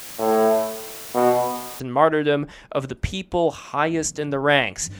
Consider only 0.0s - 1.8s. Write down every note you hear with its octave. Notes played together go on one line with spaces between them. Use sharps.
A2
B2